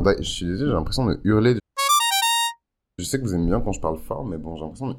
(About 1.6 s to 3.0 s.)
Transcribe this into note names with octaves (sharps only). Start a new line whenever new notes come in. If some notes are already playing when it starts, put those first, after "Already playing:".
C#5
D6
A#5
G5
A#5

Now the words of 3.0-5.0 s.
Je sais que vous aimez bien quand je parle fort, mais bon, j'ai l'impression de